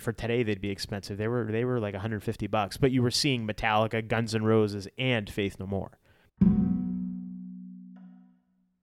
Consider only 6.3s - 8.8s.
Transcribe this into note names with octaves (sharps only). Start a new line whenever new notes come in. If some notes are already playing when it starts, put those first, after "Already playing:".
F#3 B3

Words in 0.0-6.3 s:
For today, they'd be expensive. They were they were like 150 bucks. But you were seeing Metallica, Guns N' Roses, and Faith No More.